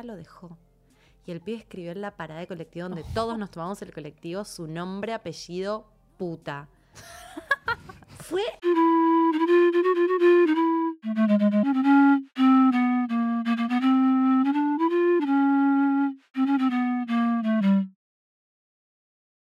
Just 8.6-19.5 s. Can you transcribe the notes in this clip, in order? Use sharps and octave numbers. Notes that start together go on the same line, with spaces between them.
F4
E4
D#4
E4
F4
F4
F#4
F4
F#4
F4
D#4
E4
A3
A3
G#3
G#3
G#3
C#4
C4
C#4
C4
B3
A#3
A#3
A#3
B3
C4
C#4
D4
E4
F4
D4
C#4
C4
C#4
C4
B3
A#3
A3
G3